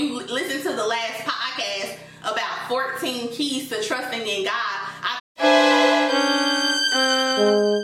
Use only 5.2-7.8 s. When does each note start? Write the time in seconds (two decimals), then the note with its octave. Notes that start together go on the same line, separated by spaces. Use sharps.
5.40 D4 B4 C5 E5 G#5
6.11 C#4 D4 G6
6.92 C4
7.38 G#3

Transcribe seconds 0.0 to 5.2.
you listen to the last podcast about 14 keys to trusting in God, I